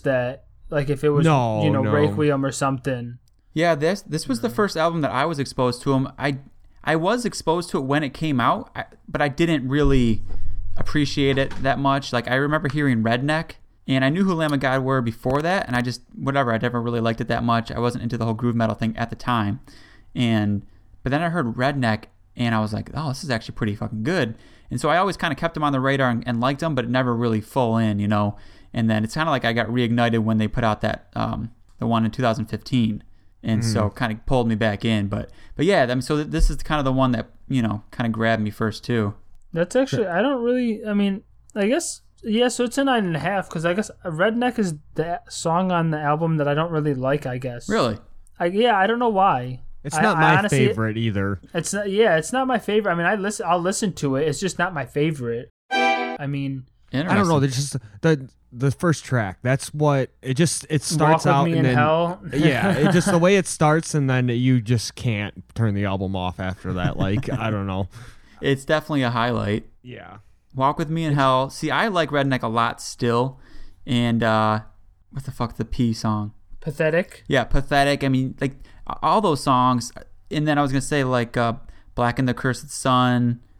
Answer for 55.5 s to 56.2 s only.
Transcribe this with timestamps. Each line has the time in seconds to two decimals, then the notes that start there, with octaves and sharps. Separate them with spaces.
55.71 B3 E4 G4 G5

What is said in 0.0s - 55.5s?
that, like, if it was No, you know no. Requiem or something. Yeah, this this was the first album that I was exposed to him. I I was exposed to it when it came out, but I didn't really appreciate it that much. Like I remember hearing Redneck, and I knew who Lamb of God were before that, and I just whatever. I never really liked it that much. I wasn't into the whole groove metal thing at the time, and but then I heard Redneck, and I was like, oh, this is actually pretty fucking good. And so I always kind of kept them on the radar and, and liked them, but never really full in, you know. And then it's kind of like I got reignited when they put out that um, the one in 2015, and so kind of pulled me back in. But but yeah, I mean, so th- this is kind of the one that you know kind of grabbed me first too. That's actually I don't really. I mean, I guess yeah. So it's a nine and a half because I guess Redneck is the song on the album that I don't really like. I guess Really, I, yeah, I don't know why. It's not I my honestly- favorite either. It's not. Yeah, it's not my favorite. I mean, I listen. I'll listen to it. It's just not my favorite.